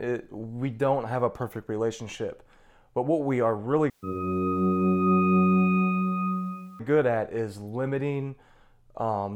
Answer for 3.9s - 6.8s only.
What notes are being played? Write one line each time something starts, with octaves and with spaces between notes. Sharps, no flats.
F#2 F#3 D#6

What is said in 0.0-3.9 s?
it, we don't have a perfect relationship. But what we are really